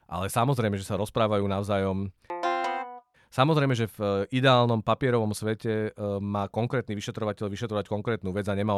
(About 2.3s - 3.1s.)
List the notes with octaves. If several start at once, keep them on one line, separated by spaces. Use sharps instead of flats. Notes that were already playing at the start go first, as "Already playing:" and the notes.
Already playing: F3
C4 F4 C5
B3